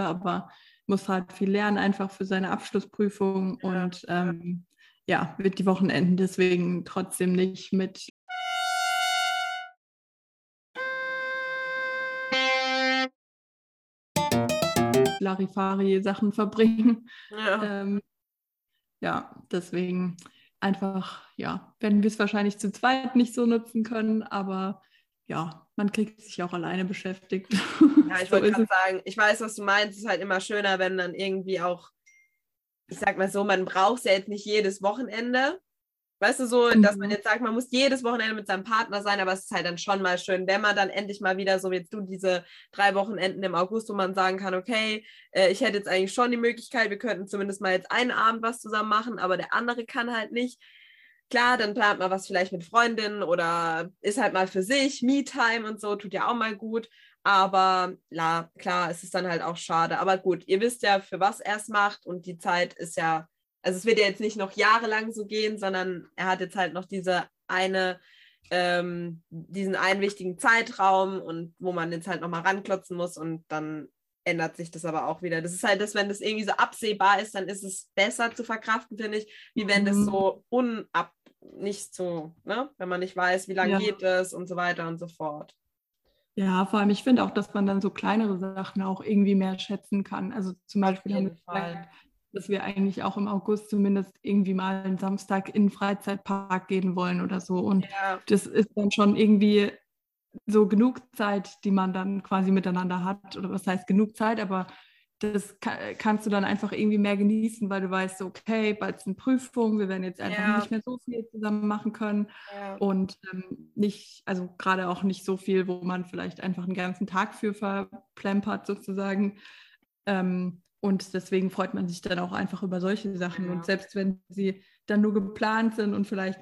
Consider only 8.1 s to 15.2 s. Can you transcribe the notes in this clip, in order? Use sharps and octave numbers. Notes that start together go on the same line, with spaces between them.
F5 F#5
C5
C4
D4
A#2
D#5
E5
A#2
C3
G5